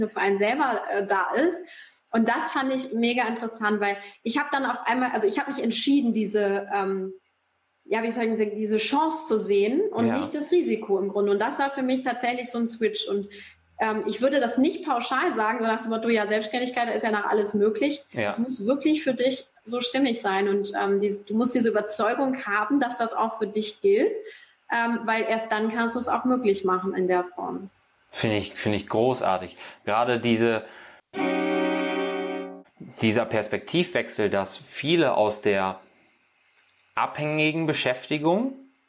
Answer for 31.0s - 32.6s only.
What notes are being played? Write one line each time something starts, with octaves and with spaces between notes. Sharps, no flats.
F#3 C#4 D#4 F#4 G4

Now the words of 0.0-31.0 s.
nur für einen selber äh, da ist, und das fand ich mega interessant, weil ich habe dann auf einmal, also ich habe mich entschieden, diese, ähm, ja, wie soll ich sagen, diese Chance zu sehen und ja. nicht das Risiko im Grunde. Und das war für mich tatsächlich so ein Switch. Und ähm, ich würde das nicht pauschal sagen, so nach dem Motto, ja, Selbstständigkeit ist ja nach alles möglich. Es ja. muss wirklich für dich so stimmig sein. Und ähm, die, du musst diese Überzeugung haben, dass das auch für dich gilt, ähm, weil erst dann kannst du es auch möglich machen in der Form. Finde ich, finde ich großartig. Gerade diese,